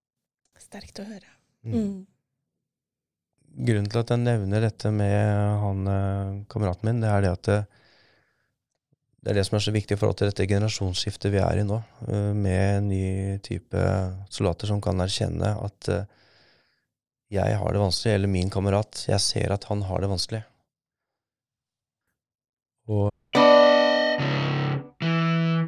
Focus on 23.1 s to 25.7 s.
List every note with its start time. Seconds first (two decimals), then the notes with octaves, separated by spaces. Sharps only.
23.35 B3 D4 D5 D#5
24.19 C#3 F3
25.02 E3